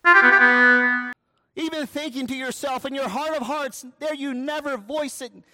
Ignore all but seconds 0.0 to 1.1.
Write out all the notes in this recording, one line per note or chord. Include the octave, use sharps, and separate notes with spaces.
F4
G4
B3
G4
B3